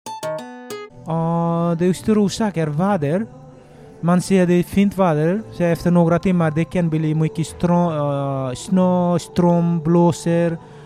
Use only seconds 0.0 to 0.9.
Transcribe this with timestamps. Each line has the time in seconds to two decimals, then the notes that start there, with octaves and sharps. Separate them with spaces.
0.06 A5
0.23 D#3
0.38 B3
0.70 G#4